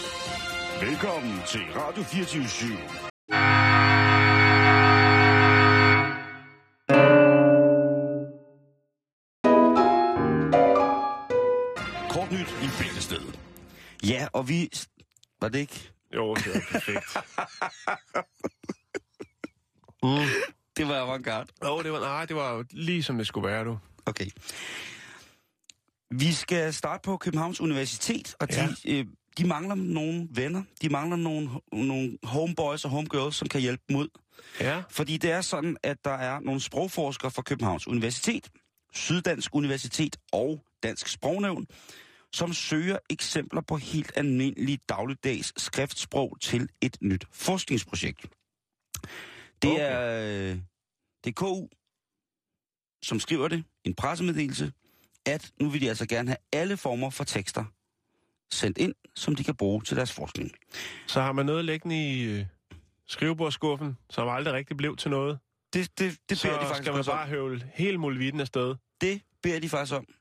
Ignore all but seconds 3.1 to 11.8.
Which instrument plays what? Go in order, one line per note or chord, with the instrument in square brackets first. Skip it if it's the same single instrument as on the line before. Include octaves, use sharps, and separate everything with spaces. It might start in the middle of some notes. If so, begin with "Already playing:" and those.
[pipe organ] G#2 C#3 C4 F#5 F#6
[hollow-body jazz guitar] C#3 D4
[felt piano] B3 E4 G#4 B4 D#5
F4 F#4 G#5 E6
D#2 C#3
C#4 B4 D5 D#5 F5
G#5 D6
B4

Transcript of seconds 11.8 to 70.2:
Kort nyt i Bæltestedet. Ja, og vi... Var det ikke? Jo, det var perfekt. Det var avantgarde. Åh, det var, nej, det var jo lige som det skulle være, du. Okay. Vi skal starte på Københavns Universitet, og de, ja. øh, de mangler nogle venner. De mangler nogle, nogle homeboys og homegirls, som kan hjælpe dem ud. Ja, Fordi det er sådan, at der er nogle sprogforskere fra Københavns Universitet, Syddansk Universitet og Dansk Sprognævn, som søger eksempler på helt almindelige dagligdags skriftsprog til et nyt forskningsprojekt. Det Okay. er, øh, det er KU, som skriver det, en pressemeddelelse, at nu vil de altså gerne have alle former for tekster sendt ind, som de kan bruge til deres forskning. så har man noget liggende i øh, skrivebordskuffen, som aldrig rigtig blev til noget. Det, det, det Så beder de faktisk skal man bare om. høvle hele muligheden afsted. Det beder de faktisk om.